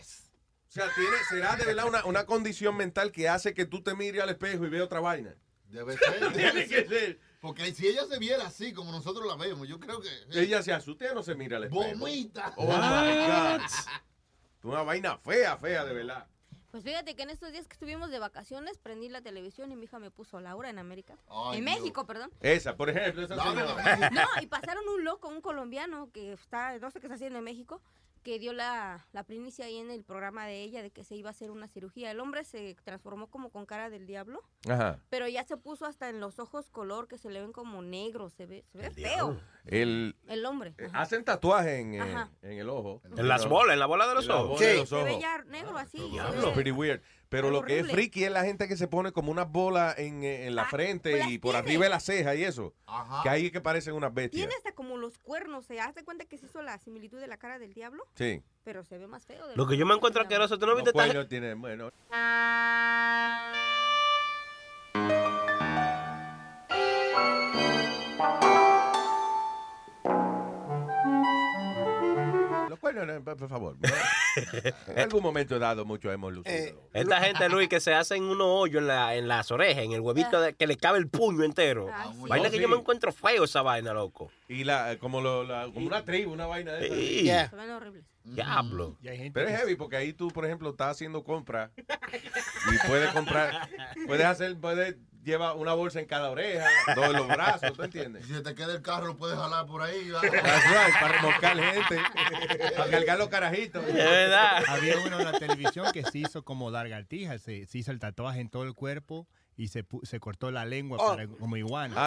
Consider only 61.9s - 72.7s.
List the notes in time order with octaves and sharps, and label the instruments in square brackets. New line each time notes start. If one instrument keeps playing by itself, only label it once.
[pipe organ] A#3
D5
[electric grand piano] G#2
D#5
D6
A6
D#2
F#5
[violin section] G4 G#4 C5 [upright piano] F#5 F6 F7
[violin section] B3 C#7 [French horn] D5 [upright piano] B5 C#6 E6
[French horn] D2 [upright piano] A#3 [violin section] B5 D#6 G6
[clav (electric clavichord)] D#3 D4
[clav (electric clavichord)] D2 B2 [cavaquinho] G4 C#6
[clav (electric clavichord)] E4
[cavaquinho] A5
[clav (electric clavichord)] B1 F#2
[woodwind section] D3
G5
C#4
B5
G3
A#2
A4
F4
D3
F#4
E4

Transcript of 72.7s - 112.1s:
los cuernos, no, por favor. no. en algún momento dado mucho hemos lucido. Eh, Esta gente, Luis, que se hacen unos hoyos en, la, en las orejas, en el huevito de- que le cabe el puño entero. Ah, vaina sí. que yo me encuentro feo esa vaina, loco. Y la, como, lo, la- como una tribu, una vaina de Sí. esas. Se ven horribles. Diablo. Pero es heavy porque ahí tú, por ejemplo, estás haciendo compras y puedes comprar, puedes hacer, puedes llevar una bolsa en cada oreja, dos en los brazos, ¿tú entiendes? Si se te queda el carro, lo puedes jalar por ahí. right, para remolcar gente, para cargar los carajitos. Había uno en la televisión que se hizo como lagartija, se, se hizo el tatuaje en todo el cuerpo y se, pu- se cortó la lengua Oh. para- como iguana.